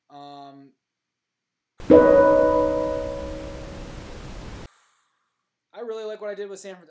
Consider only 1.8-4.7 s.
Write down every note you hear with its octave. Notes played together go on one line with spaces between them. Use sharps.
D#4 B4 C#5 D#5